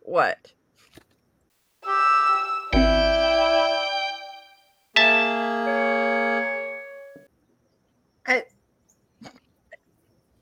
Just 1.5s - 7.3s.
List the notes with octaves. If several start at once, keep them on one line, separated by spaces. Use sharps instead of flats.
G4 E6
G#1 C4 E4 D5 G5
A#3 G#4 E5 A5
C#5